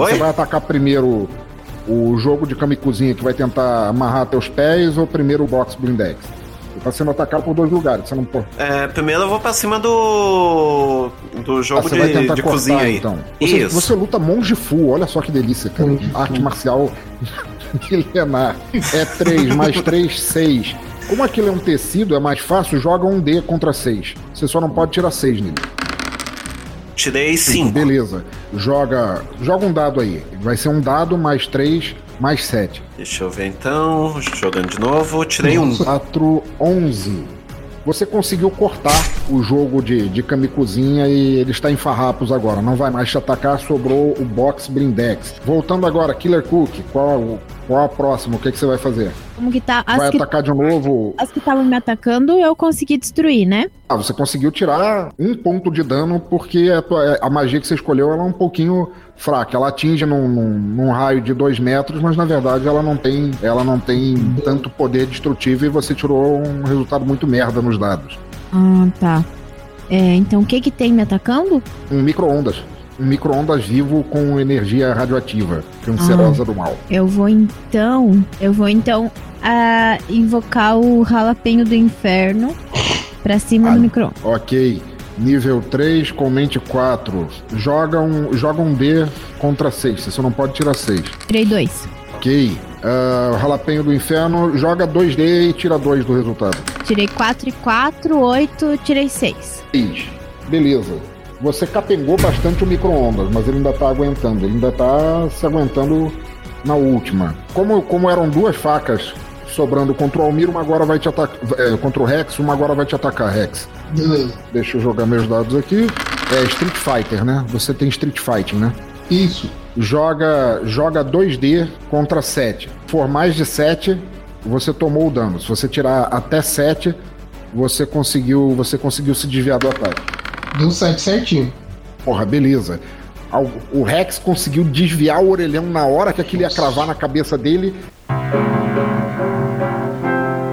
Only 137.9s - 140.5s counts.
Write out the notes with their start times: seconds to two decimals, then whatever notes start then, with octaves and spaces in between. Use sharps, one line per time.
138.09 C2
138.32 A#2 G#3 C#4
138.53 C2
138.75 A#2 G#3 C#4
138.96 C2
139.17 A#2 G3 C#4 G4
139.38 C2
139.60 A#2 G3 C#4 G4
139.81 C3
140.02 F3 C4 G4 C5
140.23 C3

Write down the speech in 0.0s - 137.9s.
Você vai atacar primeiro o jogo de cama e cozinha que vai tentar amarrar teus pés ou primeiro o box blindex? Você tá sendo atacado por dois lugares. Você não pode. É, primeiro eu vou pra cima do. do Ah, jogo vai de, tentar de cortar, cozinha aí. então. Você, Isso. você luta monge full, olha só que delícia, cara. Arte marcial milenar. É 3, mais 3, 6. Como aquilo é um tecido, é mais fácil, joga um D contra 6. Você só não pode tirar 6 nele. Tirei 5. Beleza. Joga, joga um dado aí. Vai ser um dado mais 3 mais 7. Deixa eu ver então. Jogando de novo. Tirei um. 4, 11. Você conseguiu cortar o jogo de, de Kamikuzinha e ele está em farrapos agora. Não vai mais te atacar, sobrou o Box Blindex. Voltando agora, Killer Cook, qual, qual a próxima? O que, que você vai fazer? Como que tá? As vai que atacar de novo? as que estavam me atacando, eu consegui destruir, né? Ah, você conseguiu tirar um ponto de dano porque a, tua- a magia que você escolheu ela é um pouquinho fraca. Ela atinge num, num- num raio de 2 metros, mas na verdade ela não tem, ela não tem tanto poder destrutivo e você tirou um resultado muito merda nos dados. Ah, tá. É, então o que que tem me atacando? Um micro-ondas. Um micro-ondas vivo com energia radioativa, cancerosa do mal. Eu vou então. Eu vou então ah, invocar o ralapenho do inferno pra cima Ah. do micro. Ok. Nível 3 com mente 4. Joga um, joga um D contra 6. Você só não pode tirar 6. Tirei dois. Ok. Ah, o Ralapenho do Inferno joga 2D e tira 2 do resultado. Tirei 4 e 4, 8, tirei 6. 6. Beleza. Você capengou bastante o micro-ondas, mas ele ainda tá aguentando. Ele ainda tá se aguentando na última. Como, como eram duas facas sobrando contra o Almir, uma agora vai te atacar. É, contra o Rex, uma agora vai te atacar, Rex. Beleza. Deixa eu jogar meus dados aqui. É Street Fighter, né? Você tem Street Fighting, né? Isso. Joga, joga 2D contra 7. For mais de 7, você tomou o dano. Se você tirar até 7, você conseguiu, você conseguiu se desviar do ataque. Deu 7 certinho. Porra, beleza. O Rex conseguiu desviar o orelhão na hora que aquilo ia cravar na cabeça dele,